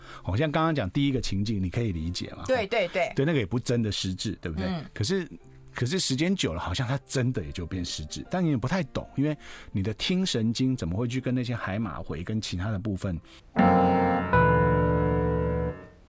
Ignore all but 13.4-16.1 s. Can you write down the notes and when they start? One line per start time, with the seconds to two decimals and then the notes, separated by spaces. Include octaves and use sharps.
13.56 F1 F#2 A#3 C4
14.33 D2 A#2 D3 E3 B4